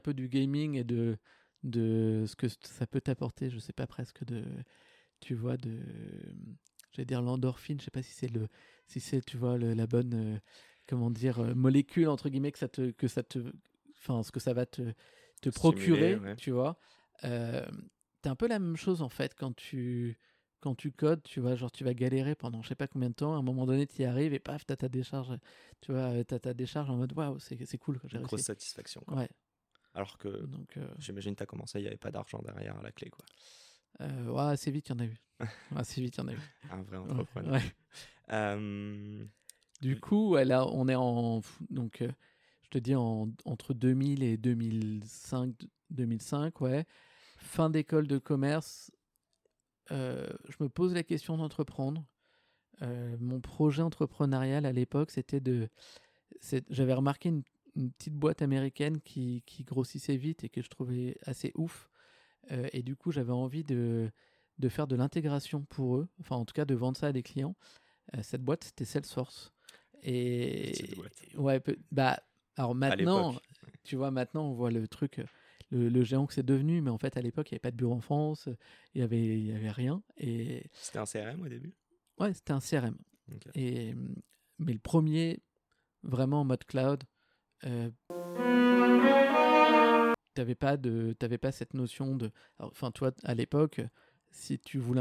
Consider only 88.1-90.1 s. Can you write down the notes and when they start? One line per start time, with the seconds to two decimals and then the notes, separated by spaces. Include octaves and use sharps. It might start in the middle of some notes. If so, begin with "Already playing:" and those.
Already playing: F3
88.38 B3
88.70 F#3
89.02 C#4
89.33 B3 D#4
89.65 A#3